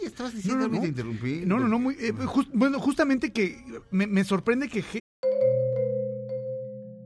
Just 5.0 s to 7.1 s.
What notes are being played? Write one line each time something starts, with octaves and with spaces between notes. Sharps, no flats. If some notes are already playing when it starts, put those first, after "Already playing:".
G#3 C5
C#5
B2 C5
B2
B4
G#3 C5
G#3
B2
C3 C5
C3
G#3
F3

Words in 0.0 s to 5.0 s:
Estabas diciendo algo y te interrumpí. No, no, no, muy, eh, bueno, justamente que me, me sorprende que,